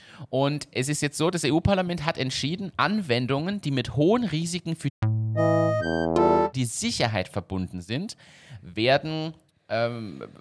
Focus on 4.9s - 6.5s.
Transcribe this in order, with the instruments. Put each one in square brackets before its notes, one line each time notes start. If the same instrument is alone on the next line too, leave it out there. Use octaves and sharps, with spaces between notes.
[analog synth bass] A2
[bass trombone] E3 [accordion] D#5
[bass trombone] E2 [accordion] G6
[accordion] G3 A4 [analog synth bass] F4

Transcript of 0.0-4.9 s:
Und es ist jetzt so, das EU-Parlament hat entschieden, Anwendungen, die mit hohen Risiken für